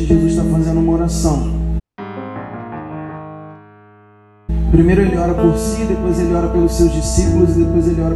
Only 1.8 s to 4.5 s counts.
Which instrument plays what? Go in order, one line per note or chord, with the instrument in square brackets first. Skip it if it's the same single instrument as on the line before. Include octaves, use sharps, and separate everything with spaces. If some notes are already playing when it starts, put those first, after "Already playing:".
[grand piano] G#2 [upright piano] G3
[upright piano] C4
A#1
A#2
D#2
D#3
D#3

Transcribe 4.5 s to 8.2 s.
Primeiro ele ora por si, depois ele ora pelos seus discípulos e depois ele ora